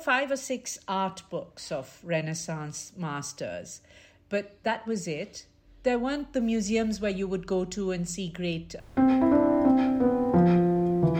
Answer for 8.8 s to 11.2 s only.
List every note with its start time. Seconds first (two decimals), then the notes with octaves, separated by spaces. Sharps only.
8.97 C4
9.21 E4
9.31 D4
9.65 C4
10.00 B3
10.34 F3
11.03 E3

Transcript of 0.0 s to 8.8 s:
five or six art books of Renaissance masters, but that was it. There weren't the museums where you would go to and see great